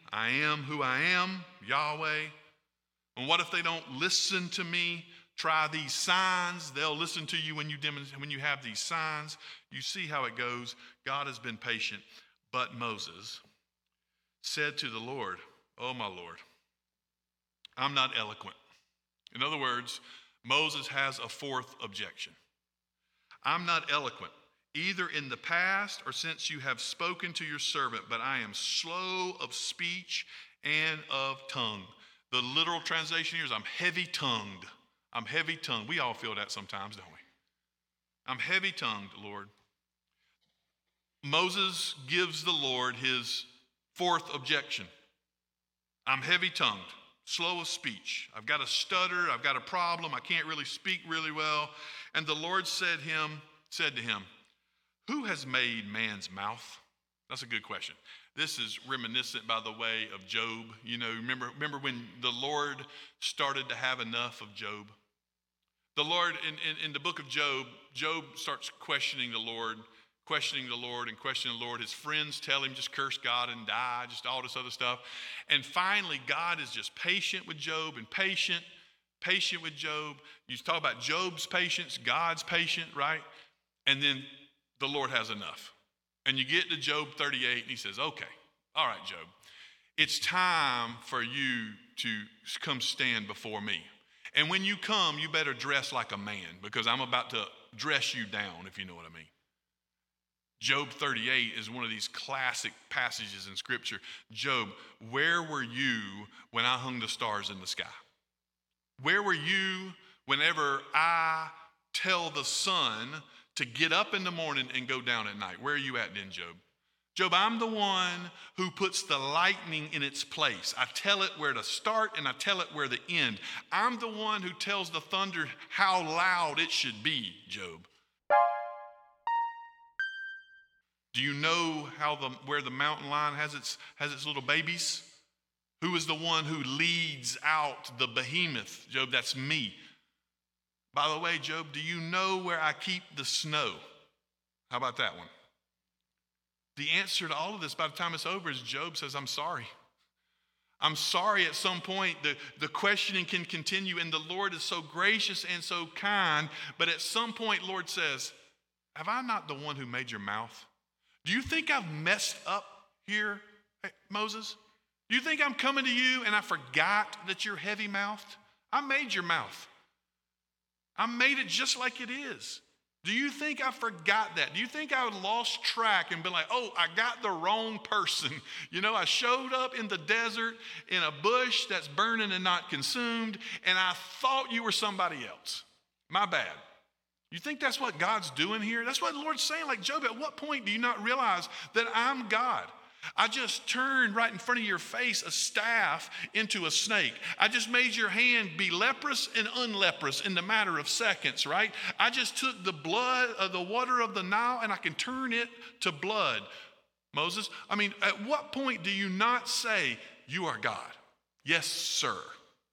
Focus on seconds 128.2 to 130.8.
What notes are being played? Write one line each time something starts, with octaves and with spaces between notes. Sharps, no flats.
D5 F5 G#5 C6
A#5
G6